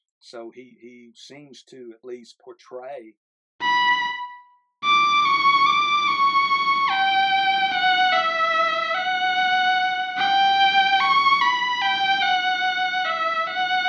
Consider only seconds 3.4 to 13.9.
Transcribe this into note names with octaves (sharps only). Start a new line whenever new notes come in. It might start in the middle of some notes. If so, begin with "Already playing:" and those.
B5
D6
C#6
D6
C#6
G5
F#5
E5
F#5
G5
C#6
B5
G5
F#5
E5
F#5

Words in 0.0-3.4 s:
So he he seems to at least portray